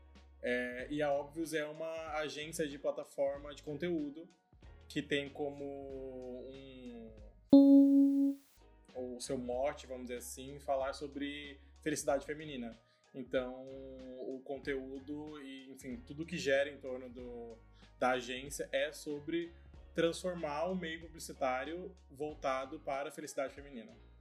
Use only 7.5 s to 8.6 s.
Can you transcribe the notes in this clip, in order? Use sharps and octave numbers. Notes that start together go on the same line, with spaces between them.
C#4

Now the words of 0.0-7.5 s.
É, e a Óbvios é uma agência de plataforma de conteúdo que tem como um,